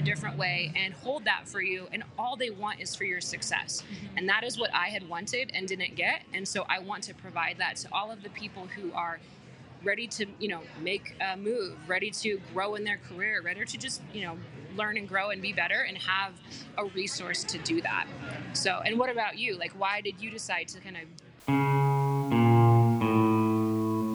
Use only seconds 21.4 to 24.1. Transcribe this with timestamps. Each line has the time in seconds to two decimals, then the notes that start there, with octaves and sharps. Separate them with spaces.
21.48 C#3
22.32 A#2
23.01 A2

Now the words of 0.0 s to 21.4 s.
different way and hold that for you and all they want is for your success mm-hmm. and that is what i had wanted and didn't get and so i want to provide that to all of the people who are ready to you know make a move ready to grow in their career ready to just you know learn and grow and be better and have a resource to do that so and what about you like why did you decide to kind of